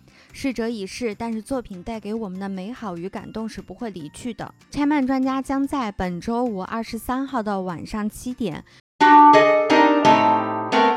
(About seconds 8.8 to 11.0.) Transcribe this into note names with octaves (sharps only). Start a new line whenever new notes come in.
D4 F#4 G4
G#4 A4 D#5
C4 D4 D#4 G4 A#4
A2 A3 C4 D#4 G4
A3 B3 C4 A#4 G5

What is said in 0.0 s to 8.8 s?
逝者已逝，但是作品带给我们的美好与感动是不会离去的。拆漫专家将在本周五二十三号的晚上七点